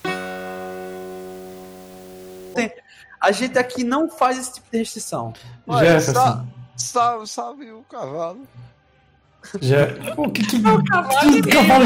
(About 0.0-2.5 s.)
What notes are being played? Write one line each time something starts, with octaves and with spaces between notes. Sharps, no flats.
F#2 F#4